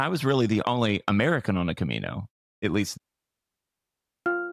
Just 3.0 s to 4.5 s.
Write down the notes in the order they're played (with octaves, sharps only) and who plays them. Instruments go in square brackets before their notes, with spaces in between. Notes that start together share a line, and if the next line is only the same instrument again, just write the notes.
[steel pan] F4 [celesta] F6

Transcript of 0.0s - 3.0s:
I was really the only American on a Camino, at least